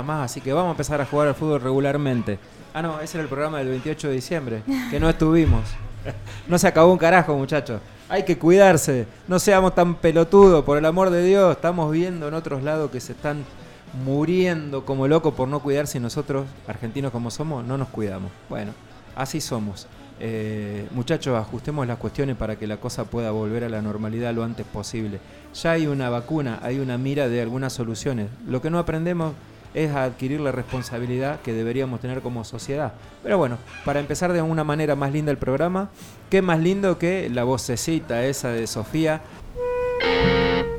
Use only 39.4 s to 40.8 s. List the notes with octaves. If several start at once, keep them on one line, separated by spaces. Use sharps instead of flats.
B4
C4 A4 A#4 C5
A#1 C#3 F#3